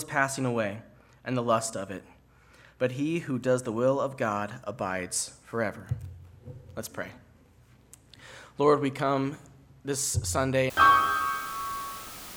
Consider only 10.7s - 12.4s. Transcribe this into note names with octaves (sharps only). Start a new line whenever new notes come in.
C#6 D#6 E6 G6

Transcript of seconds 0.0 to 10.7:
passing away, and the lust of it. But he who does the will of God abides forever. Let's pray. Lord, we come this Sunday